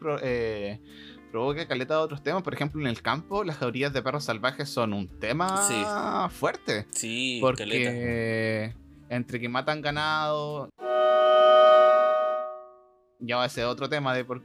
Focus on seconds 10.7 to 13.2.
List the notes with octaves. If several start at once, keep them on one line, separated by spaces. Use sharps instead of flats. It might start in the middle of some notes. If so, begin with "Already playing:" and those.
F#4 D#5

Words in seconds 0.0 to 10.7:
pro- eh, provoca caleta de otros temas, por ejemplo, en el campo, las jaurías de perros salvajes son un tema fuerte. Sí, caleta. Porque entre que matan ganado,